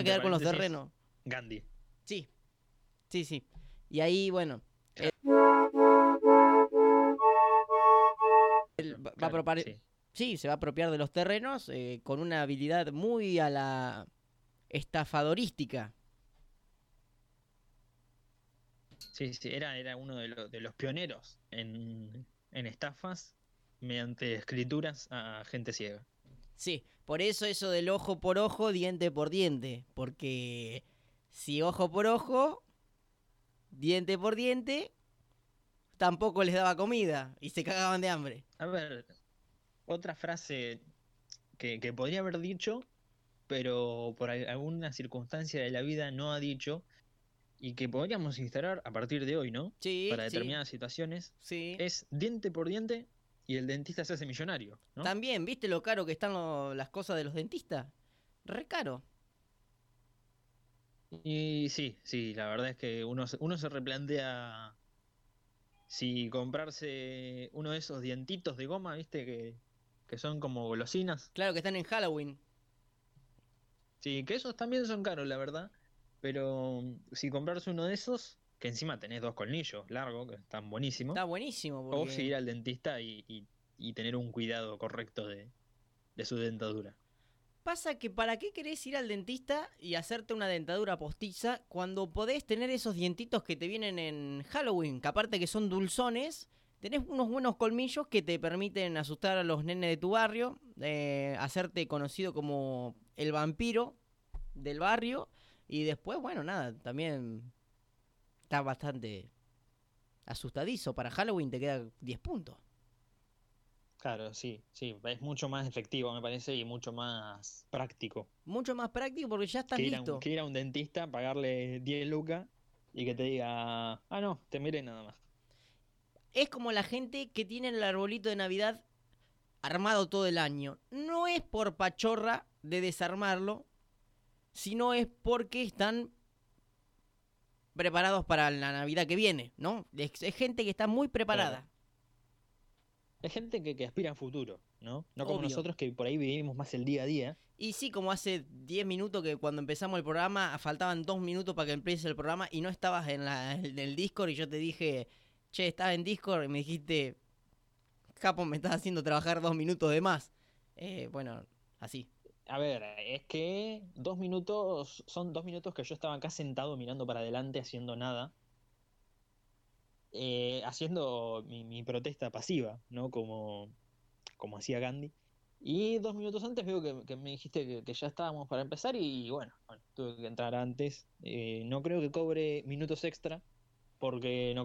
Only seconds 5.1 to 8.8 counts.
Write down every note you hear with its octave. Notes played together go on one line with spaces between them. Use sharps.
C#4 E4 A4 C#5
C#4 E4 A4 C#5
C#4 E4 A4 C#5
C#4 E4 A4 C#5
A4 D#5 A5 C#6
A4 D#5 A5 C#6
A4 D#5 A5 C#6